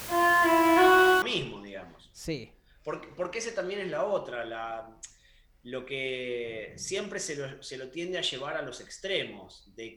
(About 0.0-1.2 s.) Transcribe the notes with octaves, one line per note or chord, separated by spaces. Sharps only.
F4
E4
F#4